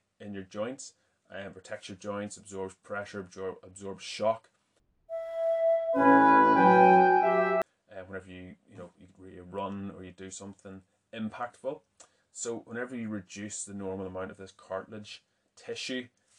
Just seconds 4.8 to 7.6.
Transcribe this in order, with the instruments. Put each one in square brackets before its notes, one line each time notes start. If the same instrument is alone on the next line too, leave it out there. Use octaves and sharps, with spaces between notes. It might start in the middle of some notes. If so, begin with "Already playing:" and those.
[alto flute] E5
[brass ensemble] A1 B4 [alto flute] C#4
[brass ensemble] F#3 G5 [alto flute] G#5
[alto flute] G4 [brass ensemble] E5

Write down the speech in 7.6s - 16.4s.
Uh, whenever you you know you, run or you do something impactful, so whenever you reduce the normal amount of this cartilage tissue,